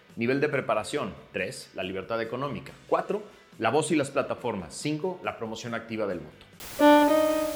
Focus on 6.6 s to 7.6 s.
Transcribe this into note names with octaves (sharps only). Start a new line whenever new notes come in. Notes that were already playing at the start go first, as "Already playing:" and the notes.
D4
D#4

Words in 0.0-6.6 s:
Nivel de preparación. 3. La libertad económica. 4. La voz y las plataformas. 5. La promoción activa del voto.